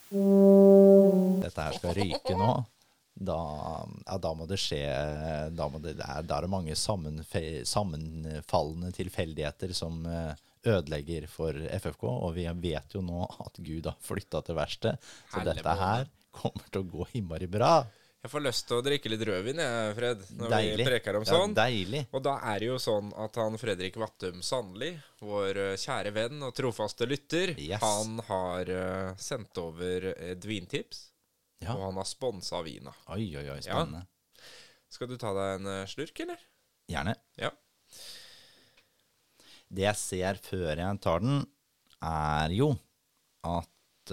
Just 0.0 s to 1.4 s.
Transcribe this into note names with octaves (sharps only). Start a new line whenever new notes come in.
G3
F#3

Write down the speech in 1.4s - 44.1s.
dette her skal ryke nå, da, ja, da må det skje Da, må det, da er det mange sammenfe, sammenfallende tilfeldigheter som eh, ødelegger for FFK. Og vi vet jo nå at Gud har flytta til verkstedet, så Helle dette her kommer til å gå innmari bra. Jeg får lyst til å drikke litt rødvin, jeg, Fred, når Deilig. vi preker om Ja, sånn. deilig. Og da er det jo sånn at han Fredrik Vattum Sandli, vår eh, kjære venn og trofaste lytter, Yes. han har eh, sendt over et vintips. Ja. Og han har sponsa vina. Oi, oi, oi, spennende. Skal du ta deg en eh, slurk, eller? Gjerne. Ja. Det jeg ser før jeg tar den, er jo at